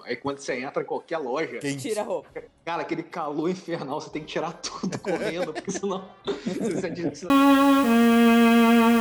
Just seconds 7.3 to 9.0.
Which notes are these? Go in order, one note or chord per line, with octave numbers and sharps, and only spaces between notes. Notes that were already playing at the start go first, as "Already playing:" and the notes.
Already playing: C#4
A#3